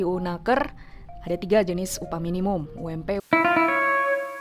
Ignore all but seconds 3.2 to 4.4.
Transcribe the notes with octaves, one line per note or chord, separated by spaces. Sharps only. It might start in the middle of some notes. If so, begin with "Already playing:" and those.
E4
F4
E4
C#5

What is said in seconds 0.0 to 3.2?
UNAKER ada tiga jenis upah minimum, UMP,